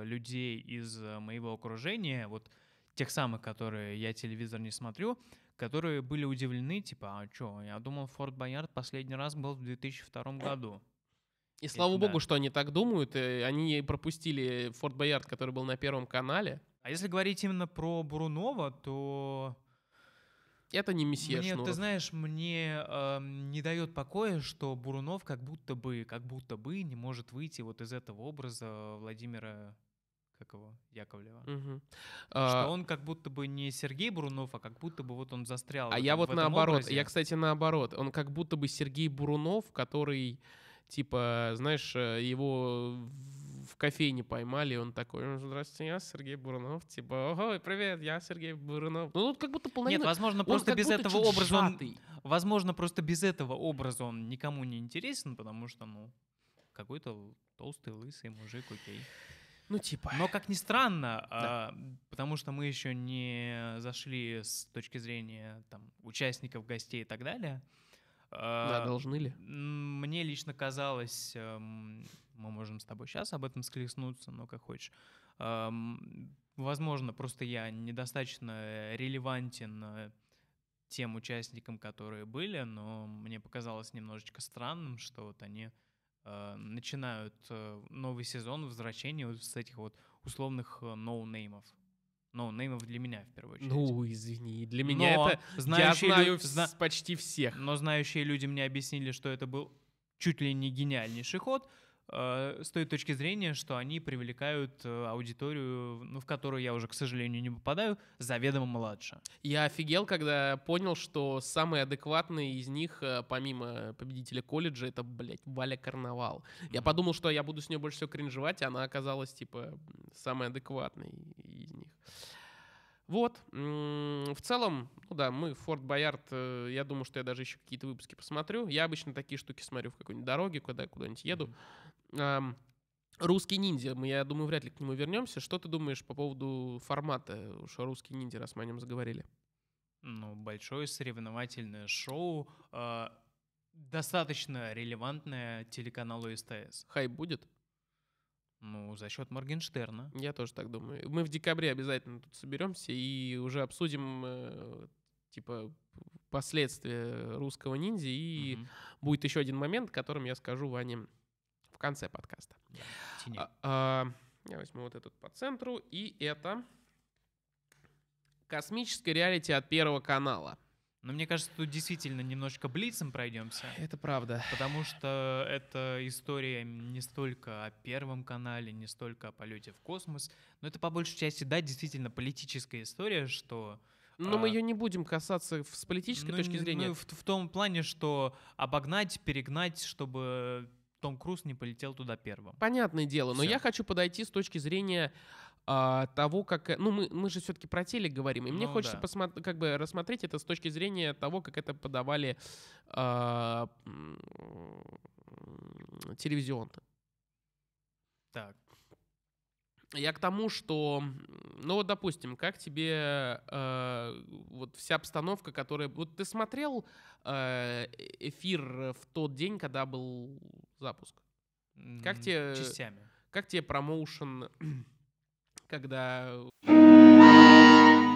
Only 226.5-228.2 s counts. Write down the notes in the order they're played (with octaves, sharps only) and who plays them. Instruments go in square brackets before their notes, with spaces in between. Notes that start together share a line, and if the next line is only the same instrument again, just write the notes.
[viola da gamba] G#2 B3 [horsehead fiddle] D#4
[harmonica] D#3 A#5 B5